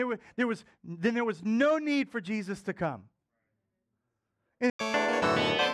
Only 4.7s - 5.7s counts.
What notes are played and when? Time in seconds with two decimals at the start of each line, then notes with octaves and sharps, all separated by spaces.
4.79 A3 C#5 D6
4.94 E2 D4
5.09 A#3 C#5
5.22 F#2 A2 D3 E3 F#4 A4 E6
5.37 D#2 B3
5.59 D3 C5 A5 C6 D6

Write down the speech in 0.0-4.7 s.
there was, there was then there was no need for Jesus to come. And